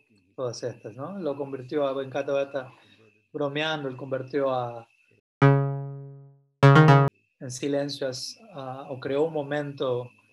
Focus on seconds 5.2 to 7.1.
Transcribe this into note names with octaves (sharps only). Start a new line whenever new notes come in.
C#3
C#3
D#3
C#3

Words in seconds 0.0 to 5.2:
todas estas, ¿no? Lo convirtió a Venkata bromeando, él convirtió a